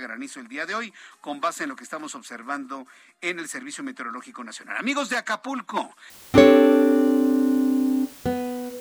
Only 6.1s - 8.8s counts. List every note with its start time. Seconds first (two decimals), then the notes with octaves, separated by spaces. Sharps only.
6.34 C4 D4 G4 A4 C#5
8.26 B3